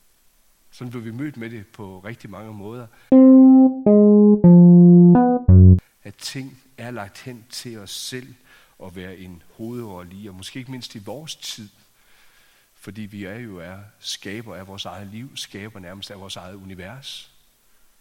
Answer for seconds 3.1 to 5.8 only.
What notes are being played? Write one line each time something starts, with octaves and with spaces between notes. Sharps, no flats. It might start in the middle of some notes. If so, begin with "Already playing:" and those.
C4
G#3
F3
B3
F#2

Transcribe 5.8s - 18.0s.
at ting er lagt hen til os selv, at være en hovedrolle i, og måske ikke mindst i vores tid, fordi vi er jo er skaber af vores eget liv, skaber nærmest af vores eget univers.